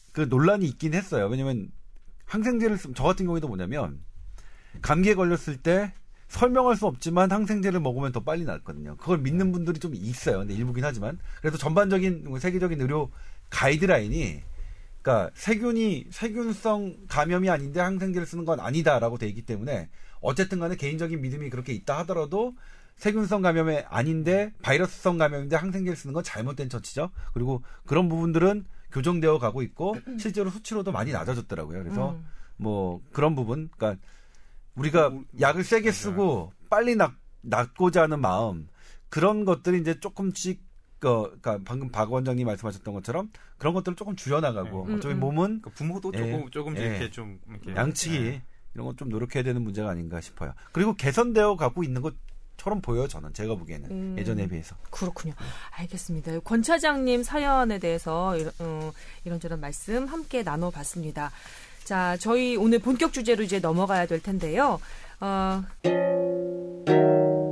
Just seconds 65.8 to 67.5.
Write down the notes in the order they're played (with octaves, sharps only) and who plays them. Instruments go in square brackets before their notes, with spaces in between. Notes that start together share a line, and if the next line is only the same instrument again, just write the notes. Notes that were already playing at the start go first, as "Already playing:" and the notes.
[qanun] F3 C#4 D#5
D#3 F#3 A#4 E5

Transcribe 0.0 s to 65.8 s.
그 논란이 있긴 했어요. 왜냐면 항생제를 쓰, 저 같은 경우에도 뭐냐면 감기에 걸렸을 때 설명할 수 없지만 항생제를 먹으면 더 빨리 낫거든요. 그걸 믿는 분들이 좀 있어요. 근데 일부긴 하지만. 그래서 전반적인 뭐 세계적인 의료 가이드라인이 그러니까 세균이 세균성 감염이 아닌데 항생제를 쓰는 건 아니다라고 돼 있기 때문에 어쨌든 간에 개인적인 믿음이 그렇게 있다 하더라도 세균성 감염이 아닌데 바이러스성 감염인데 항생제를 쓰는 건 잘못된 처치죠. 그리고 그런 부분들은 교정되어 가고 있고 실제로 수치로도 많이 낮아졌더라고요. 그래서 음. 뭐 그런 부분 그러니까 우리가 뭐, 약을 세게 쓰고 빨리 낫, 낫고자 하는 마음 그런 것들이 이제 조금씩 그 그러니까 방금 박 원장님 말씀하셨던 것처럼 그런 것들을 조금 줄여나가고 네. 어차피 음, 음. 몸은 그 부모도 예. 조금 조금 예. 이렇게 좀 이렇게 양치기 예. 이런 것좀 노력해야 되는 문제가 아닌가 싶어요. 그리고 개선되어 가고 있는 것 처럼 보여요. 저는 제가 보기에는 음. 예전에 비해서. 그렇군요. 알겠습니다. 권 차장님 사연에 대해서 이런, 어, 이런저런 말씀 함께 나눠봤습니다. 자, 저희 오늘 본격 주제로 이제 넘어가야 될 텐데요. 어,